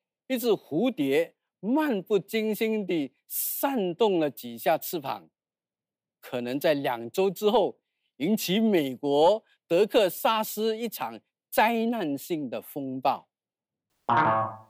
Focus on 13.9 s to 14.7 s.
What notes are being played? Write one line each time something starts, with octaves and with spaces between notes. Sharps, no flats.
A#2
D#3
A2